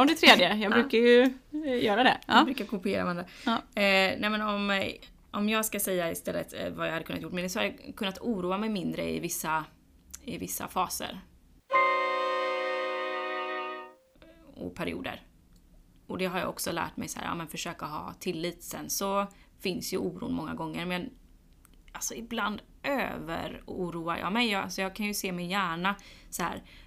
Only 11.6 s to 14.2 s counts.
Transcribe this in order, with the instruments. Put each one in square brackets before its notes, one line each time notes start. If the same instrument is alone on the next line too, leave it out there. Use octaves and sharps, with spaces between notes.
[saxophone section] B3 D#4 F#4 [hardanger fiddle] C5 [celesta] C#5 C6 C7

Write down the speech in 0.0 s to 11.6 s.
och det tredje. Jag ja. brukar ju eh, göra det. Ja. Jag brukar kopiera varandra. Ja. Eh, nej men om, om jag ska säga istället eh, vad jag hade kunnat gjort mindre så hade jag kunnat oroa mig mindre i vissa, i vissa faser